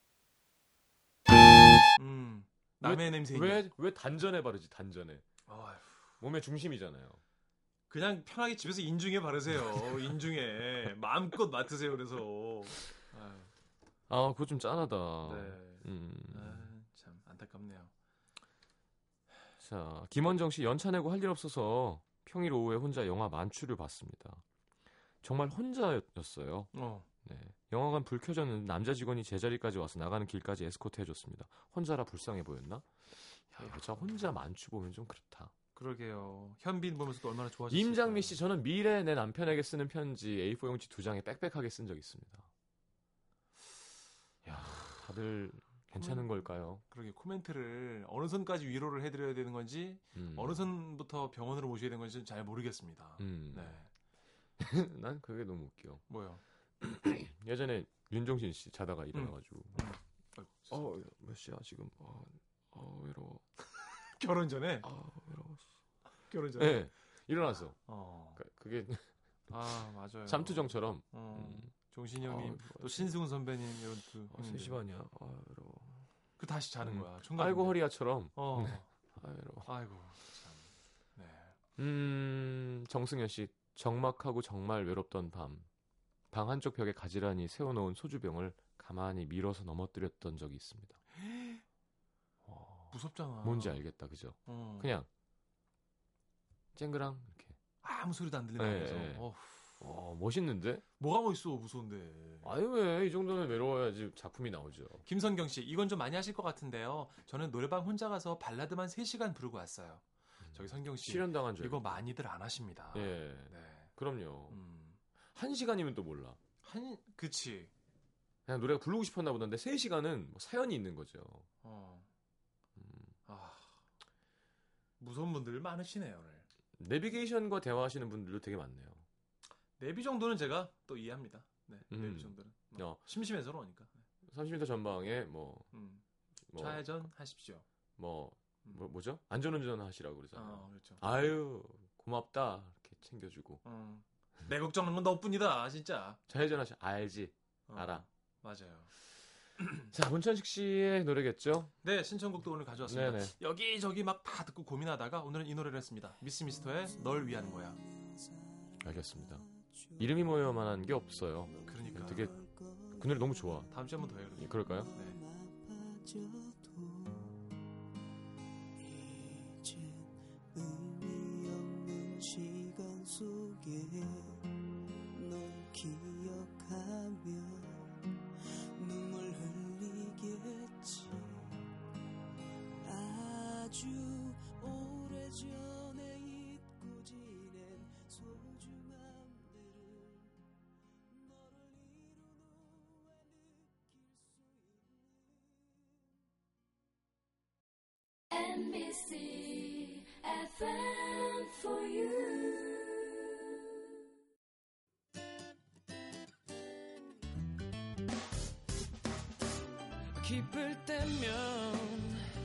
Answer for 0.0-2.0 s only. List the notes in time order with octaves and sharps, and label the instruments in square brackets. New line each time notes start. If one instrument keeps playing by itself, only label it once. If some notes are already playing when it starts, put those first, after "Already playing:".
[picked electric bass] G#1 D#2 A#2 [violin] G#5 A5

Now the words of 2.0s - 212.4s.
음, 남의 냄새. 왜, 왜 단전에 바르지, 단전에? 어휴. 몸의 중심이잖아요. 그냥 편하게 집에서 인중에 바르세요. 인중에 마음껏 맡으세요. 그래서 아유, 아, 그거 좀 짠하다. 네. 음. 아, 참 안타깝네요. 자, 김원정 씨 연차 내고 할 일 없어서 평일 오후에 혼자 영화 만추를 봤습니다. 정말 혼자였어요. 어, 네. 영화관 불 켜졌는데 남자 직원이 제자리까지 와서 나가는 길까지 에스코트 해줬습니다. 혼자라 불쌍해 보였나? 야, 여자 혼자 만추 보면 좀 그렇다. 그러게요. 현빈 보면서도 얼마나 좋아하셨어요. 임장미 씨, 저는 미래 내 남편에게 쓰는 편지 A4 용지 두 장에 빽빽하게 쓴 적 있습니다. 야, 다들 괜찮은 음. 걸까요? 그러게 코멘트를 어느 선까지 위로를 해드려야 되는 건지 음. 어느 선부터 병원으로 모셔야 되는 건지 잘 모르겠습니다. 음. 네, 난 그게 너무 웃겨. 뭐요? 예전에 윤종신 씨 자다가 일어나가지고 아이고, 어 몇 시야 지금 어, 어 외로워 결혼 전에 아 외로워 결혼 전에. 네 일어났어 어, 그- 그게 아 맞아요. 잠투정처럼 어, 음. 종신이 형님, 아, 또 신승훈 선배님 이런 또 어, 형님들. 3시 반이야 아 외로워 그 다시 자는 음. 거야. 총각 아이고 허리야처럼 어. 아 아, 외로워. 아이고 참. 네. 음, 정승현 씨. 적막하고 정말 외롭던 밤. 방 한쪽 벽에 가지런히 세워놓은 소주병을 가만히 밀어서 넘어뜨렸던 적이 있습니다. 어, 무섭잖아. 뭔지 알겠다, 그죠? 어. 그냥 쨍그랑 이렇게. 아무 소리도 안 들리면서. 네, 네. 어, 어, 멋있는데? 뭐가 멋있어 무서운데. 아유 왜이 정도는 외로워야지 작품이 나오죠. 김선경 씨, 이건 좀 많이 하실 것 같은데요. 저는 노래방 혼자 가서 발라드만 3시간 부르고 왔어요. 저기 선경 씨, 실현당한 줄. 이거 많이들 안 하십니다. 예. 네. 그럼요. 음. 한 시간이면 또 몰라. 한 그치. 그냥 노래가 부르고 싶었나 보다는데 세 시간은 뭐 사연이 있는 거죠. 어. 음. 아. 무서운 분들 많으시네요, 오늘. 내비게이션과 대화하시는 분들도 되게 많네요. 내비 정도는 제가 또 이해합니다. 네, 음. 내비 정도는. 뭐, 어. 심심해서 그러니까. 네. 30m 전방에 뭐, 음. 뭐, 좌회전 하십시오. 뭐, 음. 뭐 뭐죠? 안전운전 하시라고 그러잖아요. 어, 그렇죠. 아유 고맙다 이렇게 챙겨주고 어. 내 걱정은 건 너뿐이다, 진짜. 좌회전 하시 알지 어, 알아. 맞아요. 자 문천식 씨의 노래겠죠? 네, 신청곡도 오늘 가져왔습니다. 네네. 여기저기 막 다 듣고 고민하다가 오늘은 이 노래를 했습니다. 미스 미스터의 널 위한 거야. 알겠습니다. 이름이 모여만한 게 없어요. 그러니까. 되게 그 노래 너무 좋아. 다음 주에 한 번 더 해요. 예. 그럴까요? 네. 이제 의미 없는 시간 속에 널 기억하며 눈물 흘리겠지 아주 오래전에 기쁠 때면